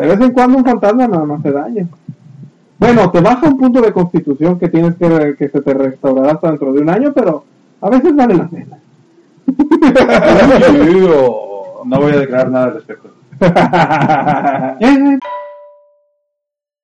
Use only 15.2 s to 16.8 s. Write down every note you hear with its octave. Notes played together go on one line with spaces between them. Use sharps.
D5 B5